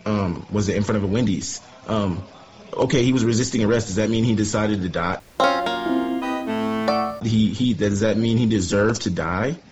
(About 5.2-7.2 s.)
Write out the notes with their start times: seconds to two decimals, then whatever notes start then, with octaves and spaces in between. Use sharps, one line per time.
5.40 F#2 C4 C#4 F4 C#5 F5
5.66 A#3
5.86 C4 E4
6.22 G4 B4 D#5
6.47 A2 A3
6.88 D5 F#5 C#6 E6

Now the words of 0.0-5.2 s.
Um, was it in front of a Wendy's? Um, okay, he was resisting arrest. Does that mean he decided to die?